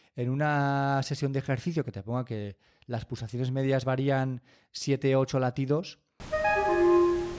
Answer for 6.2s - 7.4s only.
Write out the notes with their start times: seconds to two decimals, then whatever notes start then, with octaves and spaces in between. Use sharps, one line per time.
6.32 D#5
6.44 G#5
6.56 G4
6.68 F4